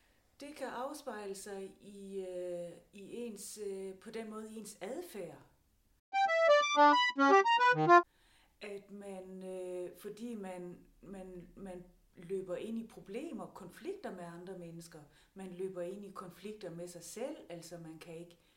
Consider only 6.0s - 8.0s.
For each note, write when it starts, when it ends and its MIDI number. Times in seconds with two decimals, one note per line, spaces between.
6.14 6.25 79
6.28 6.48 76
6.49 6.61 74
6.61 6.75 86
6.76 6.92 62
6.93 7.09 83
7.18 7.31 61
7.31 7.40 67
7.45 7.57 82
7.59 7.72 71
7.74 7.85 51
7.88 7.98 65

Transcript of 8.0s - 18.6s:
At man, øh, fordi man, man, man løber ind i problemer, konflikter med andre mennesker. Man løber ind i konflikter med sig selv, altså man kan ikke